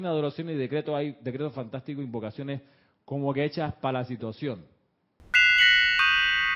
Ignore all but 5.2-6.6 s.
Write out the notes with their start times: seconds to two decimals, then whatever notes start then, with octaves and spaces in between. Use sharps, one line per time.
5.34 F#6 B6 C7 E7 F7
5.58 F#6 A#6 B6 C#7 F#7
5.99 C#6 D#6 G6 D#7